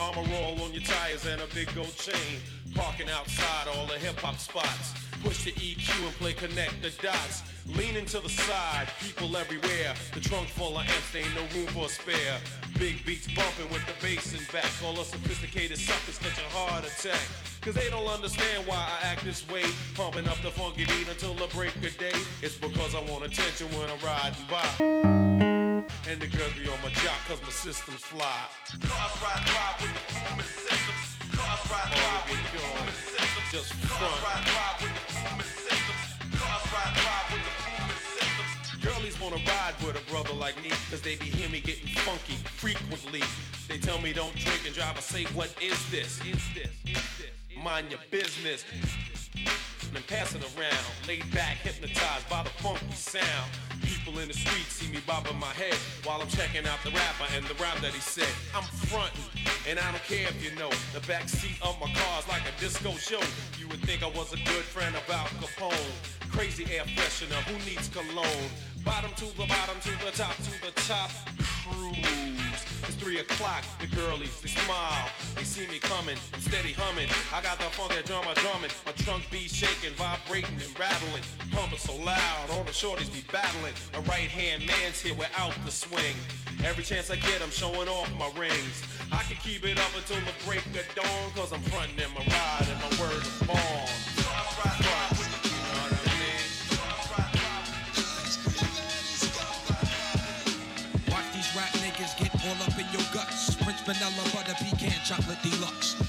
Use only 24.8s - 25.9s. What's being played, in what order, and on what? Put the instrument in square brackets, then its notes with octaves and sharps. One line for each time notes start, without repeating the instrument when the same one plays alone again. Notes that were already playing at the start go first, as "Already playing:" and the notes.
Already playing: [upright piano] D#4
[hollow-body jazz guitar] G2
G#3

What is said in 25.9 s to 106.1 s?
And the girls be on my jock cause my system's fly. Cars ride by with the boom and systems. Cars ride by oh, with the boom and systems. Just Cars ride by with the boom and systems. Cars ride by with the boom and systems. Girlies wanna ride with a brother like me, cause they be hear me getting funky frequently. They tell me don't drink and drive, I say, what is this? Is this? Is this? Mind your business. And then passing around, laid back, hypnotized by the funky sound. People in the street see me bobbing my head while I'm checking out the rapper and the rhyme that he said. I'm frontin', And I don't care if you know the back seat of my car's like a disco show. You would think I was a good friend of Al Capone. Crazy air freshener, who needs cologne? Bottom to the bottom, to the top, to the top. Cruise. It's three o'clock, the girlies, they smile. They see me coming, steady humming. I got the funky drummer drumming. My trunk be shaking, vibrating and rattling. Pumping so loud, all the shorties be battling. A right hand man's here without the swing. Every chance I get, I'm showing off my rings. I can keep it up until the break of dawn, cause I'm frontin' in my ride and my word is born. All up in your guts. French Vanilla Butter Pecan Chocolate Deluxe.